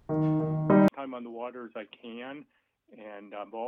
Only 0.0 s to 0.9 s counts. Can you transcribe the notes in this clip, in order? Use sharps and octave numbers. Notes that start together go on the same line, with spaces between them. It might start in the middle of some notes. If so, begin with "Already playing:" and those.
D#3
D#3
G3 D#4 D#5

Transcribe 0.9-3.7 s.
time on the water as I can. And um,